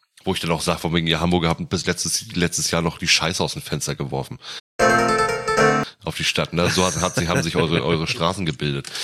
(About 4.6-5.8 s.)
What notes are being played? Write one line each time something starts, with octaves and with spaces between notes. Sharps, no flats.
A#2 A3 C4 C5
C5
A#4
A4
A4
A#4
A4
D3 A3 C4 A#4